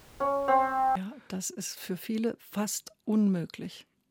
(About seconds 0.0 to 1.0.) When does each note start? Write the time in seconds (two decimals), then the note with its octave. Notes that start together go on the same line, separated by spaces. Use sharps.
0.20 C#4
0.48 C4